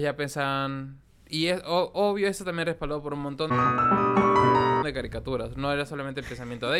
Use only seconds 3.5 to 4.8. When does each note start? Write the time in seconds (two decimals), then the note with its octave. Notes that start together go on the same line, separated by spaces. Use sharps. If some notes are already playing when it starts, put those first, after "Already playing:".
Already playing: B2 C#6
3.58 D#6
3.65 B2
3.78 E6
3.91 G3
3.97 D#6
4.16 G3 C#6
4.36 B5
4.43 B2
4.55 A#5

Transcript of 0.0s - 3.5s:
ya pensaban... Y es o- obvio, eso también respaldado por un montón